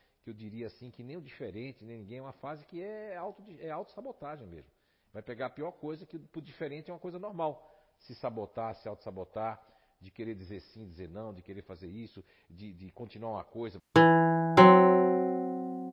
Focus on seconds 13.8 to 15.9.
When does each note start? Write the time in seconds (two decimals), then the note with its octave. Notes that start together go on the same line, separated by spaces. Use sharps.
13.96 E3
14.57 F#3 C4